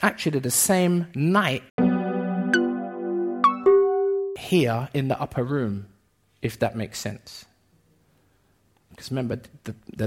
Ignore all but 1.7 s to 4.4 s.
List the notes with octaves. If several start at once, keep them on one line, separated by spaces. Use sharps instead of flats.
F#3 G3 B3
F4 F#6
C#6 E6
G4 F#5